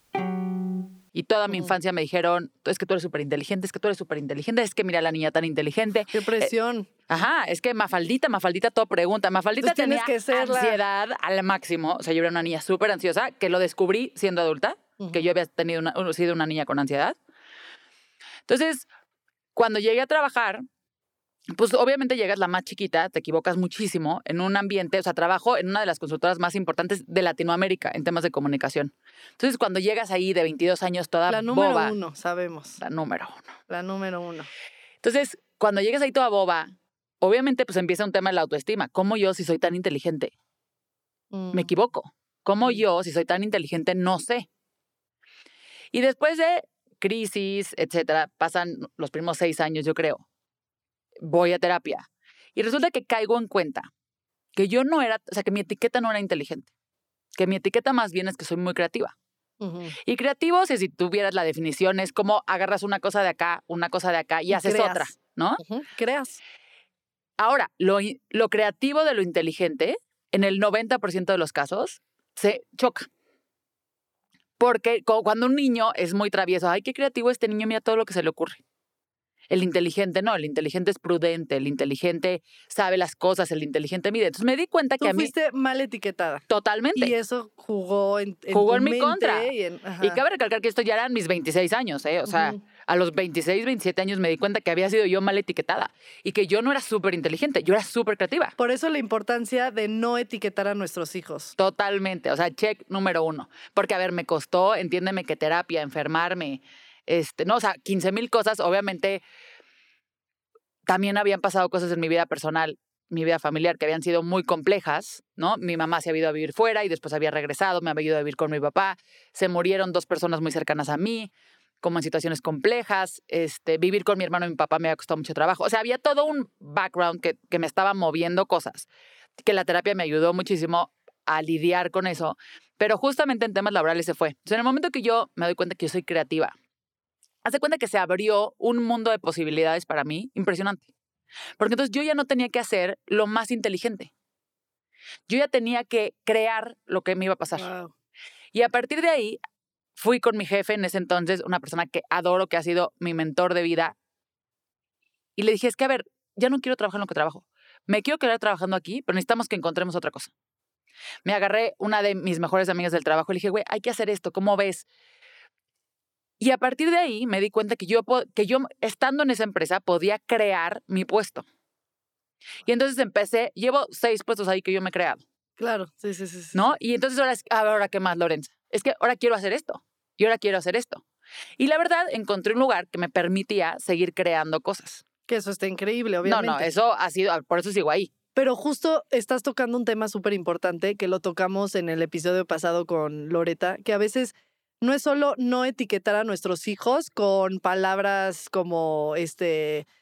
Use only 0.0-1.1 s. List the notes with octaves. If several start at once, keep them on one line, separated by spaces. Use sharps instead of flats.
F#3 G4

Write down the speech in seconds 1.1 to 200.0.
Y toda mi infancia me dijeron, es que tú eres súper inteligente, es que tú eres súper inteligente, es que mira a la niña tan inteligente. Qué presión. Ajá, es que Mafaldita, Mafaldita todo pregunta. Mafaldita Pues tienes tenía que ser la- ansiedad al máximo. O sea, yo era una niña súper ansiosa, que lo descubrí siendo adulta, que yo había tenido una- sido una niña con ansiedad. Entonces, cuando llegué a trabajar, pues obviamente llegas la más chiquita, te equivocas muchísimo en un ambiente, o sea, trabajo en una de las consultoras más importantes de Latinoamérica en temas de comunicación. Entonces, cuando llegas ahí de 22 años toda La número boba, uno, sabemos. la número uno. La número uno. Entonces, cuando llegas ahí toda boba, obviamente pues empieza un tema de la autoestima. ¿Cómo yo, si soy tan inteligente, Mm. me equivoco? ¿Cómo yo, si soy tan inteligente, no sé? Y después de crisis, etcétera, pasan los primeros seis años, yo creo. Voy a terapia. Y resulta que caigo en cuenta que yo no era, o sea, que mi etiqueta no era inteligente. Que mi etiqueta más bien es que soy muy creativa. Y creativo, si, si tuvieras la definición, es como agarras una cosa de acá, una cosa de acá y, Y haces creas. otra, ¿no? Creas. Ahora, lo, lo creativo de lo inteligente, en el 90% de los casos, se choca. Porque cuando un niño es muy travieso, ay, qué creativo este niño, mira todo lo que se le ocurre. El inteligente no, el inteligente es prudente, el inteligente sabe las cosas, el inteligente mide. Entonces me di cuenta Tú que a mí fuiste mal etiquetada. totalmente. Y eso jugó en, en Jugó tu en mi mente contra. Y, en- ajá. Y cabe recalcar que esto ya eran mis 26 años, ¿eh? O sea, a los 26, 27 años me di cuenta que había sido yo mal etiquetada y que yo no era súper inteligente, yo era súper creativa. Por eso la importancia de no etiquetar a nuestros hijos. Totalmente, o sea, check número uno. Porque, a ver, me costó, entiéndeme que terapia, enfermarme, este, no, o sea, 15 mil cosas. Obviamente, también habían pasado cosas en mi vida personal, mi vida familiar, que habían sido muy complejas, ¿no? Mi mamá se había ido a vivir fuera y después había regresado, me había ido a vivir con mi papá. Se murieron dos personas muy cercanas a mí, como en situaciones complejas. Este, vivir con mi hermano y mi papá me había costado mucho trabajo. O sea, había todo un background que, que me estaba moviendo cosas, que la terapia me ayudó muchísimo a lidiar con eso, pero justamente en temas laborales se fue. Sea, en el momento que yo me doy cuenta que yo soy creativa, hace cuenta que se abrió un mundo de posibilidades para mí impresionante. Porque entonces yo ya no tenía que hacer lo más inteligente. Yo ya tenía que crear lo que me iba a pasar. Wow. Y a partir de ahí, fui con mi jefe en ese entonces, una persona que adoro, que ha sido mi mentor de vida. Y le dije, es que, a ver, ya no quiero trabajar en lo que trabajo. Me quiero quedar trabajando aquí, pero necesitamos que encontremos otra cosa. Me agarré una de mis mejores amigas del trabajo y le dije, güey, hay que hacer esto, ¿cómo ves? Y a partir de ahí me di cuenta que yo, que yo, estando en esa empresa, podía crear mi puesto. Y entonces empecé, llevo seis puestos ahí que yo me he creado. Claro, sí, sí, sí. sí. ¿no? Y entonces ahora, es, ahora qué más, Lorenza. Es que ahora quiero hacer esto. Y ahora quiero hacer esto. Y la verdad, encontré un lugar que me permitía seguir creando cosas. Que eso está increíble, obviamente. No, no, eso ha sido, por eso sigo ahí. Pero justo estás tocando un tema súper importante que lo tocamos en el episodio pasado con Loreta, que a veces no es solo no etiquetar a nuestros hijos con palabras como este,